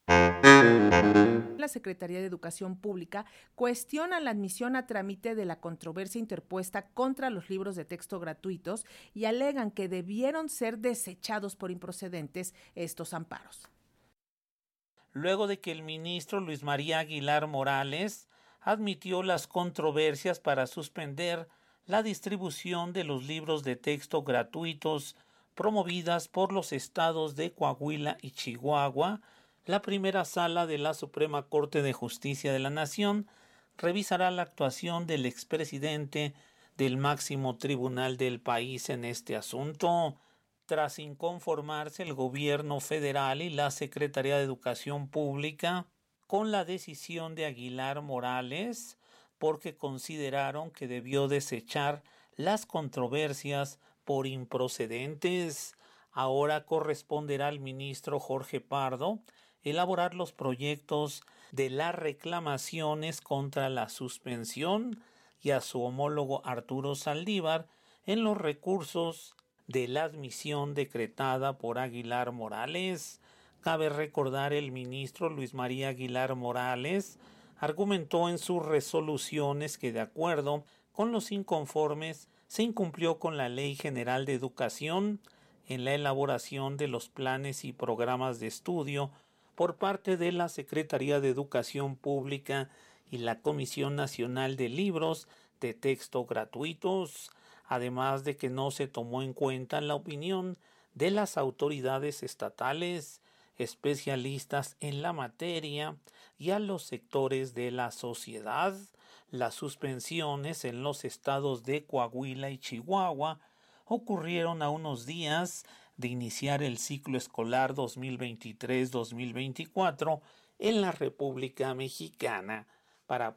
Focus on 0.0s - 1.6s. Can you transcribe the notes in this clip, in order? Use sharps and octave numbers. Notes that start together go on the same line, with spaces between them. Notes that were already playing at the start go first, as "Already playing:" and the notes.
F2
C#3
A#2
G#2
F2
G#2
G#2
A#2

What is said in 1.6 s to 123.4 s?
la Secretaría de Educación Pública cuestionan la admisión a trámite de la controversia interpuesta contra los libros de texto gratuitos y alegan que debieron ser desechados por improcedentes estos amparos luego de que el ministro Luis María Aguilar Morales admitió las controversias para suspender la distribución de los libros de texto gratuitos promovidas por los estados de Coahuila y Chihuahua, la primera sala de la Suprema Corte de Justicia de la Nación revisará la actuación del expresidente del máximo tribunal del país en este asunto tras inconformarse el gobierno federal y la Secretaría de Educación Pública con la decisión de Aguilar Morales porque consideraron que debió desechar las controversias por improcedentes. Ahora corresponderá al ministro Jorge Pardo elaborar los proyectos de las reclamaciones contra la suspensión y a su homólogo Arturo Saldívar en los recursos de la admisión decretada por Aguilar Morales. Cabe recordar el ministro Luis María Aguilar Morales argumentó en sus resoluciones que de acuerdo con los inconformes se incumplió con la Ley General de Educación en la elaboración de los planes y programas de estudio por parte de la Secretaría de Educación Pública y la Comisión Nacional de Libros de Texto Gratuitos además de que no se tomó en cuenta la opinión de las autoridades estatales, especialistas en la materia y a los sectores de la sociedad. Las suspensiones en los estados de Coahuila y Chihuahua ocurrieron a unos días de iniciar el ciclo escolar 2023-2024 en la República Mexicana. Para